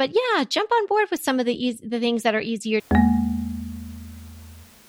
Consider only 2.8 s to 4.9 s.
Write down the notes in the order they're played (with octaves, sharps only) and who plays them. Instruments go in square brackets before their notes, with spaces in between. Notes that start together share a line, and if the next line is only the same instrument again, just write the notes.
[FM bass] E2 [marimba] G#3 A#3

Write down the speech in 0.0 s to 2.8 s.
but yeah, jump on board with some of the, e- the things that are easier